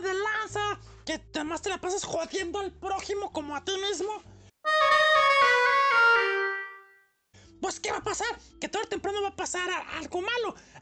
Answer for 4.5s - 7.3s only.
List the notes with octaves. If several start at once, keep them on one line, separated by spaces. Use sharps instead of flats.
D#5
C#5
D#5
C#5
C#5
B4
C#5
A#4
G4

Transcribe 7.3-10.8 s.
pues ¿qué va a pasar? Que tarde o temprano va a pasar a- algo malo.